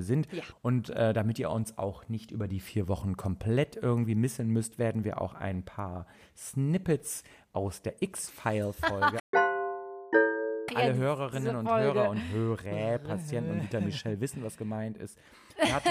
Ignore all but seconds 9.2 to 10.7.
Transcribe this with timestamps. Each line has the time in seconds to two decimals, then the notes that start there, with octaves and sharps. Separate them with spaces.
9.33 G4 C5 F5 A5 C6
10.13 E4 A4 C#5